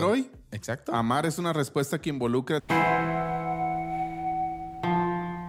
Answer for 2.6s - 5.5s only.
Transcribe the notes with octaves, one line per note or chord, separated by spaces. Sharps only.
E3 E4 C5 F#5
F3